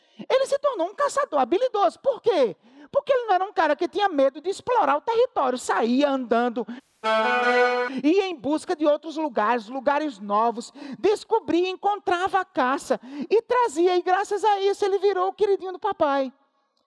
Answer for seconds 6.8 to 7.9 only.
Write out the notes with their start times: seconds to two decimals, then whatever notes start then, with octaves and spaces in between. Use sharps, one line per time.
7.04 A3
7.23 B3
7.42 B3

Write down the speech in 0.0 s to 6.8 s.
Ele se tornou um caçador habilidoso. Por quê? Porque ele não era um cara que tinha medo de explorar o território, saía andando,